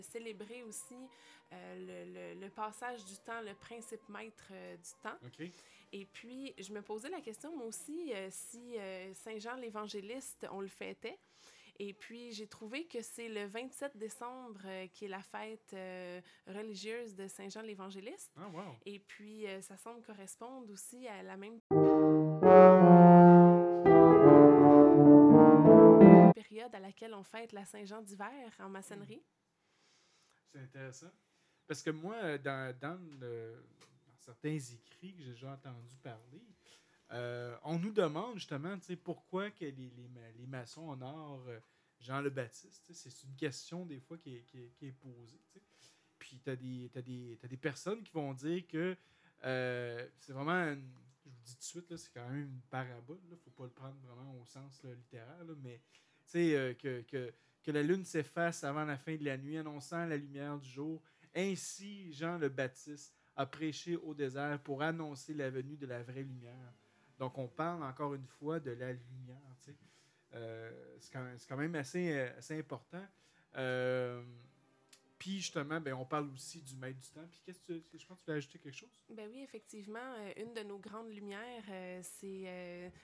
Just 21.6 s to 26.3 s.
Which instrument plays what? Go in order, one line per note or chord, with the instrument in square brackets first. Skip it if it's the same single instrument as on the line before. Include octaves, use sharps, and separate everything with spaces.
[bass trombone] D#3 [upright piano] G4
[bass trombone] F#3 [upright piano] G#4
[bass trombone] F3
[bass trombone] E3 [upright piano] G4
[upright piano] G#4
[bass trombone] D3 [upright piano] F4
[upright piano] F#4
[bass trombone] D3 [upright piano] F#4
[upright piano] E4
[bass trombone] D3
[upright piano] D4
[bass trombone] D#3 [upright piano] A#3
[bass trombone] E3 [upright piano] A3
[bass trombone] F3 [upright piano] G3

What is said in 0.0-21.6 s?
célébrer aussi euh, le, le- le passage du temps, le principe maître euh, du temps. Et puis, je me posais la question, moi aussi, si euh, Saint-Jean l'Évangéliste, on le fêtait. Et puis, j'ai trouvé que c'est le 27 décembre euh, qui est la fête euh, religieuse de Saint-Jean l'Évangéliste. Ah, wow. Et puis, euh, ça semble correspondre aussi à la même